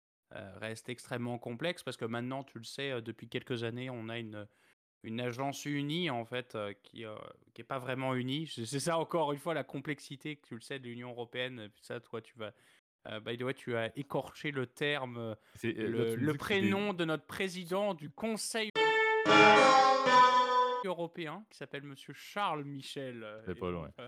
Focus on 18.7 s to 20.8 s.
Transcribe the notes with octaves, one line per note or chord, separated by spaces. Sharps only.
A4
G#2 C#3 G#3
C4 C#4
B3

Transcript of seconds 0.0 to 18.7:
euh, reste extrêmement complexe parce que maintenant, tu le sais, euh, depuis quelques années, on a une, une agence unie en fait euh, qui n'est pas vraiment unie. C'est ça encore une fois la complexité que tu le sais de l'Union européenne. Ça, toi, tu vas. by the way, tu as écorché le terme, le, prénom de notre président du Conseil